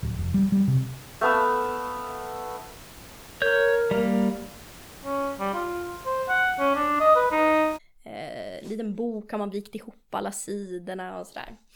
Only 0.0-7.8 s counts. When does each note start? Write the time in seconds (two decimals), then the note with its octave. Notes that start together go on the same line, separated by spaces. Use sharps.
0.03 D1
0.19 F1
0.34 G3
0.52 G3
0.68 C3
1.21 A3 B3 F5 E6
3.42 A#4 C#5 G6
3.91 G3 A#3
5.05 C#4
5.39 G3
5.53 F4
6.06 C5
6.28 F#5
6.59 C#4
6.75 D4
7.00 D#5
7.16 B4
7.32 D#4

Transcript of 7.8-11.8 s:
eh, liten bok har man vikt ihop alla sidorna och sådär.